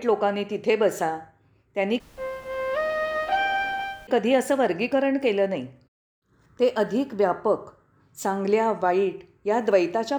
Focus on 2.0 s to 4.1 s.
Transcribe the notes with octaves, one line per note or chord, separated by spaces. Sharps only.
C5
C5
D#5
G5